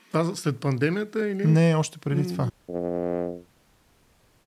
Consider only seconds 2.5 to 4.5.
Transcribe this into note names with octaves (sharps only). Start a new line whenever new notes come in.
F2